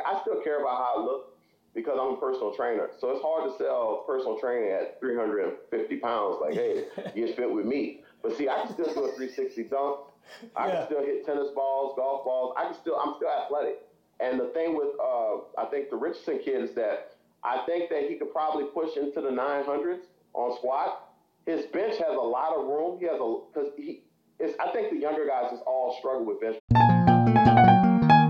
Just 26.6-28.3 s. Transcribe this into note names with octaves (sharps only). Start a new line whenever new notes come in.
A#2 A5
G#5
F3
A#2 G5
A3
G#5
A#2 G5
F#5
F#3 G5
A#3
D#3
G#5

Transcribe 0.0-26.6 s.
I still care about how I look because I'm a personal trainer. So it's hard to sell personal training at 350 pounds. Like, hey, you fit with me. But see, I can still do a 360 dunk. I Yeah. can still hit tennis balls, golf balls. I can still, I'm still athletic. And the thing with uh, I think the Richardson kid is that I think that he could probably push into the 900s on squat. His bench has a lot of room. He has a because he. It's, I think the younger guys just all struggle with bench